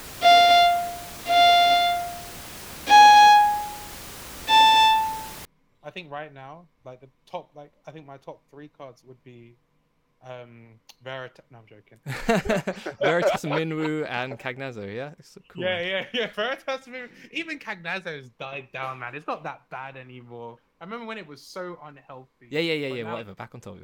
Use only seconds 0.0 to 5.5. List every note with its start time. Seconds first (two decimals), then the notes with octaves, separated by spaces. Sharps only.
0.23 F5
1.28 F5
2.89 G#5
4.49 A5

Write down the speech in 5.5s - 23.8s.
I think right now, like the top, like I think my top three cards would be, um, Veritas. No, I'm joking. Veritas, Minwu, and Cagnazzo. Yeah, it's cool. Yeah, yeah, yeah. Veritas, even Cagnazzo's died down, man. It's not that bad anymore. I remember when it was so unhealthy. yeah, yeah, yeah, But yeah. now- Whatever. Back on topic.